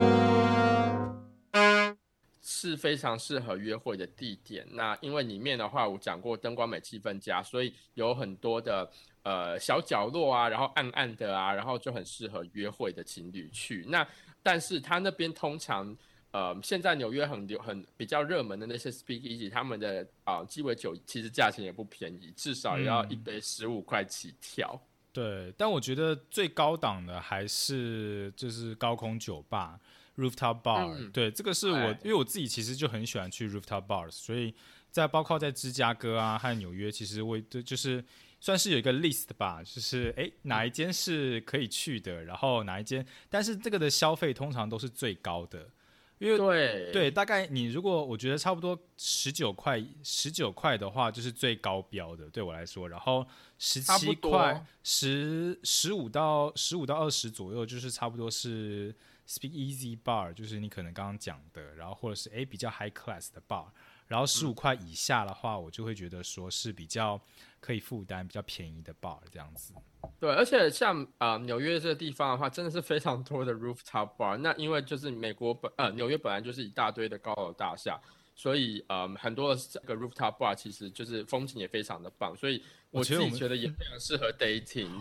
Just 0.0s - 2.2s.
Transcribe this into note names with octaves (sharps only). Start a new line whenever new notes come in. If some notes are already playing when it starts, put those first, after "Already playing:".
Already playing: G#2 F#3 A#3 B3
G#3